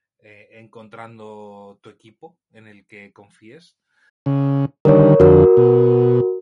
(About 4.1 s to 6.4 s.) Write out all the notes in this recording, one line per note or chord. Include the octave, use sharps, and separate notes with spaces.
C#3
D3 D#3 G3 A#4 C#5
F2 D3 F#4 A#4
B2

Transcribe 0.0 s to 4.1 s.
eh, encontrando tu equipo en el que confíes.